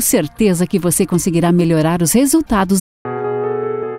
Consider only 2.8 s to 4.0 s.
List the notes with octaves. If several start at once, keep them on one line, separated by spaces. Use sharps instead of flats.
B2 G#4
G#4
A4
A4
B2 G#4